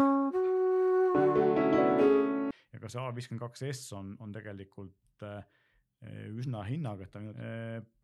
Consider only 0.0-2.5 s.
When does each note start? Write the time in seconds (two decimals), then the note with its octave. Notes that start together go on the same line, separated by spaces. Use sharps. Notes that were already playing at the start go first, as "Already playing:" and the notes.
Already playing: C#4
0.32 F#4
1.15 D3 F#3
1.35 F#3 A3
1.56 C#4 E4
1.73 E4
1.77 B3 D4
1.90 B3
1.99 A3 C#4 G#4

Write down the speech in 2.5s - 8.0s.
ja ka see A52S on, on tegelikult äh, üsna hinnaga, et ta äh,